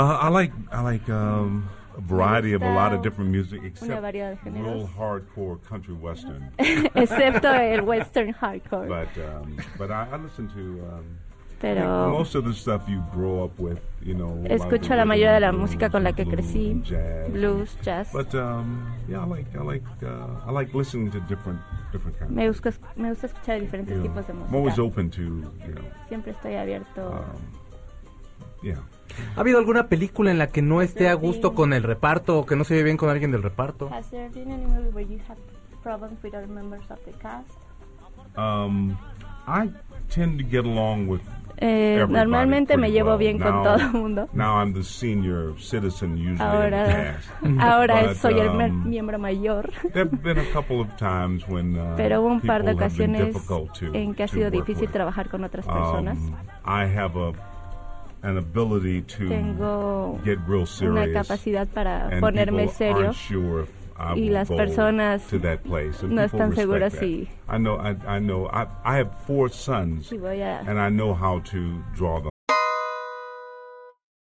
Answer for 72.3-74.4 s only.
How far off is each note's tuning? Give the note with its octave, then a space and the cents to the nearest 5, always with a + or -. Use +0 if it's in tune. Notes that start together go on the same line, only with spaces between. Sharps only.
B4 +0 D#5 +0 C6 -10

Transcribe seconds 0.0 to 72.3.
Uh, I like I like um, a variety of a lot of different music, except real hardcore country western. Excepto el western hardcore. but um, but I, I listen to um, Pero- most of the stuff you grow up with, you know. a lot of Escucho la mayoría de la música con la que crecí, jazz. blues, jazz. But um, yeah, I like I like uh, I like listening to different different kinds. Me of gusta, me gusta escuchar diferentes you know. tipos de I'm always open to you know. Siempre estoy abierto. Um, yeah. ¿Ha habido alguna película en la que no esté a gusto con el reparto o que no se ve bien con alguien del reparto? Has there been any movie where you had problems with other members of the cast? Um, I tend to get along with. Eh, normalmente me llevo well. bien con Now- todo el mundo. Now I'm the senior citizen usually in the Ahora, cast. ahora But, soy el um, miembro mayor. Been a couple of times when uh, Pero hubo un par de ocasiones difficult to- en que ha sido work difícil with. trabajar con otras personas. Um, I have a an ability to Tengo get real una serious. capacidad para and ponerme people serio aren't sure y las go personas to that place, and no están respect seguras si- I know. I, I know. I, I have four sons, Si voy a- and I know how to draw the